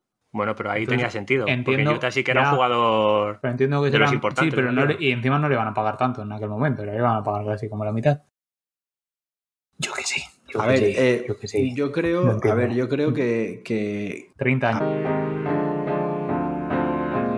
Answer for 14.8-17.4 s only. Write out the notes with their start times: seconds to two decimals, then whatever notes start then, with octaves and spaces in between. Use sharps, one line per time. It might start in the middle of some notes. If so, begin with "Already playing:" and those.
Already playing: C3 D#3 G#3 D#4 G4
15.05 C3 D#3 G#3 D#4 G4
15.46 D3 F3 G#3 D4
15.87 D3 F3 G#3 D4
16.29 D2 D3 F3 C4
16.70 D2 D3 F3 C4
17.12 A#2 G#3 C4